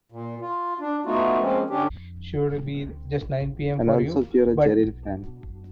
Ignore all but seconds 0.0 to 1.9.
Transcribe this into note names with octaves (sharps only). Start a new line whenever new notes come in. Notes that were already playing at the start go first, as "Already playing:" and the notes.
A#2
F4
D4
A3 B3 D#4 F4 F#4
F3 G#3 A#3 C4 C#4
D3 C#4 D4 G4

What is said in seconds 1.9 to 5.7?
should be just 9 p.m. And for also, you. if you're a but- Cheryl fan,